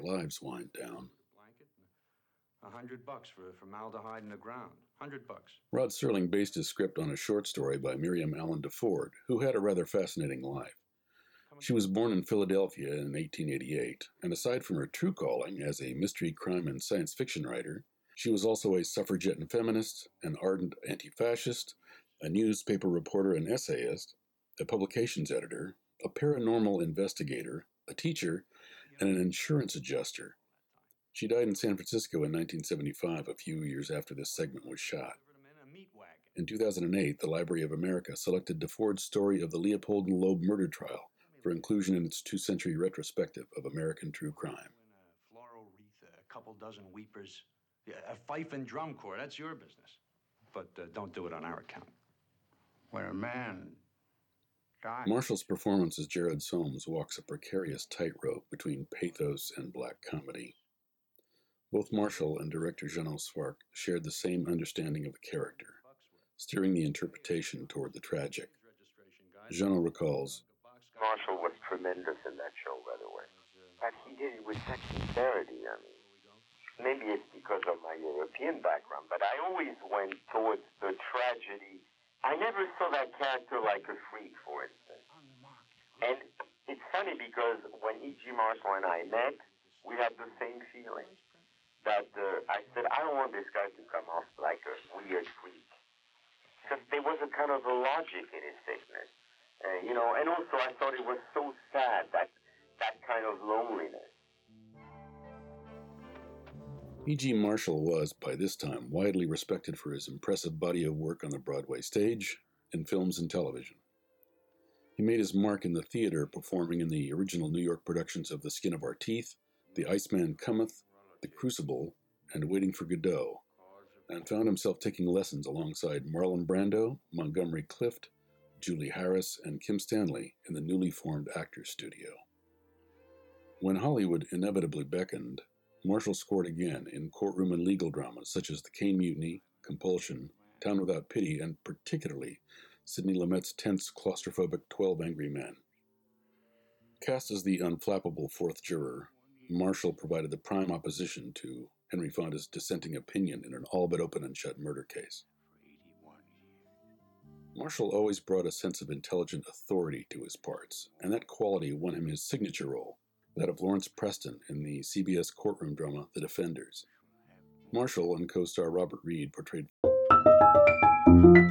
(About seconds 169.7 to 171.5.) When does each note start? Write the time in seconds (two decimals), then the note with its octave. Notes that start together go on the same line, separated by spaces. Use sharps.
169.84 C5
170.10 E6
170.26 D#5
170.41 G#5
170.55 D5
170.67 D7
170.83 G#5
171.06 F2
171.23 F3
171.35 B6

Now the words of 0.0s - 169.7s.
lives wind down. A hundred bucks for formaldehyde in the ground. Hundred bucks. Rod Serling based his script on a short story by Miriam Allen DeFord, who had a rather fascinating life. She was born in Philadelphia in 1888, and aside from her true calling as a mystery, crime, and science fiction writer, she was also a suffragette and feminist, an ardent anti fascist, a newspaper reporter and essayist, a publications editor, a paranormal investigator, a teacher, and an insurance adjuster. She died in San Francisco in 1975, a few years after this segment was shot. In 2008, the Library of America selected DeFord's story of the Leopold and Loeb murder trial for inclusion in its two century retrospective of American true crime. A uh, floral wreath, a couple dozen weepers, a fife and drum corps, that's your business. But uh, don't do it on our account. When a man dies. Marshall's performance as Jared Soames walks a precarious tightrope between pathos and black comedy. Both Marshall and director Jeannot Szwarc shared the same understanding of the character, steering the interpretation toward the tragic. Jeannot recalls Marshall was tremendous in that show, by the way. But he did it with such sincerity. I mean, maybe it's because of my European background, but I always went towards the tragedy. I never saw that character like a freak, for instance. And it's funny because when E.G. Marshall and I met, we had the same feeling. That uh, I said, I don't want this guy to come off like a weird freak. Because there was a kind of a logic in his sickness. Uh, you know, and also I thought it was so sad that that kind of loneliness. E.G. Marshall was, by this time, widely respected for his impressive body of work on the Broadway stage, in films and television. He made his mark in the theater, performing in the original New York productions of The Skin of Our Teeth, The Iceman Cometh, The Crucible, and Waiting for Godot, and found himself taking lessons alongside Marlon Brando, Montgomery Clift, Julie Harris, and Kim Stanley in the newly formed Actors Studio. When Hollywood inevitably beckoned, Marshall scored again in courtroom and legal dramas such as The Caine Mutiny, Compulsion, Town Without Pity, and particularly Sidney Lumet's tense, claustrophobic Twelve Angry Men. Cast as the unflappable fourth juror, Marshall provided the prime opposition to Henry Fonda's dissenting opinion in an all but open and shut murder case. Marshall always brought a sense of intelligent authority to his parts, and that quality won him his signature role, that of Lawrence Preston in the CBS courtroom drama The Defenders. Marshall and co star Robert Reed portrayed